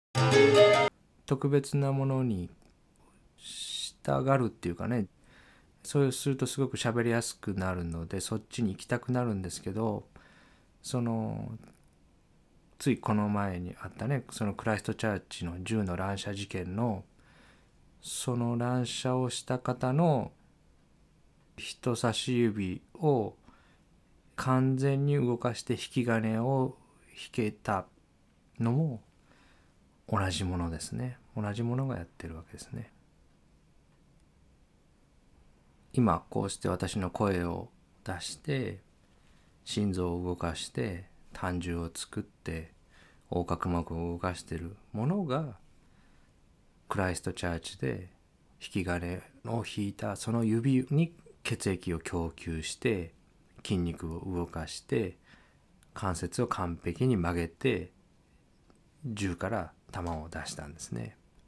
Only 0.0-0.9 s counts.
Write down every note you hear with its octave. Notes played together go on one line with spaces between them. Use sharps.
A2 C3
C#4 G#4 A4
G#4 D5 D#5
D#4 F5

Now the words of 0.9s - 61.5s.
特別なものに従うっていうかねそうするとすごく喋りやすくなるのでそっちに行きたくなるんですけどそのついこの前にあったねそのクライストチャーチの銃の乱射事件のその乱射をした方の人差し指を完全に動かして引き金を引けたのも同じものですね。同じものがやってるわけですね。今こうして私の声を出して心臓を動かして胆汁を作って横隔膜を動かしてるものがクライストチャーチで引き金を引いたその指に血液を供給して筋肉を動かして関節を完璧に曲げて銃から弾を出したんですね。